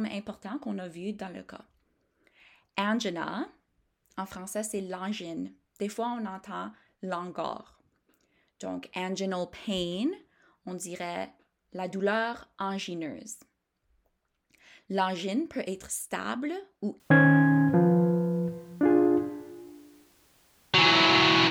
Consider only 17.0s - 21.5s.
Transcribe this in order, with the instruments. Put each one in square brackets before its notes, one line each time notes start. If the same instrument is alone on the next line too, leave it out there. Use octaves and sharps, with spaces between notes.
[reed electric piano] D#3 C#4 C5 G#5 G#6
F3 B4
D4 F4 G#4
[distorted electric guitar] E3 F#3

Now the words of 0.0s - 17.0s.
importants qu'on a vus dans le cas. Angina, en français, c'est l'angine. Des fois, on entend l'angor. Donc, anginal pain, on dirait la douleur angineuse. L'angine peut être stable ou